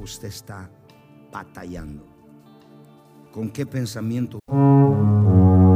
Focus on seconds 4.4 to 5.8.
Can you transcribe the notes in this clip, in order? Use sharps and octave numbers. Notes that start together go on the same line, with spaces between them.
C#3
G#2
F#2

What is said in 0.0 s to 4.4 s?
usted está batallando? ¿Con qué pensamientos